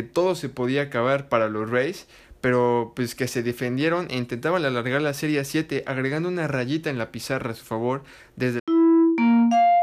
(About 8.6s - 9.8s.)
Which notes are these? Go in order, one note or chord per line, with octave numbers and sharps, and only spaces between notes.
E4
A#3
F5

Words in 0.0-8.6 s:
todo se podía acabar para los Rays pero pues que se defendieron e intentaban alargar la serie a 7 agregando una rayita en la pizarra a su favor desde